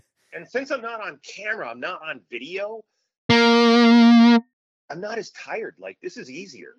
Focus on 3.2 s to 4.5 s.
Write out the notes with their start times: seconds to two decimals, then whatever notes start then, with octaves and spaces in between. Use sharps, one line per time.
3.30 A#3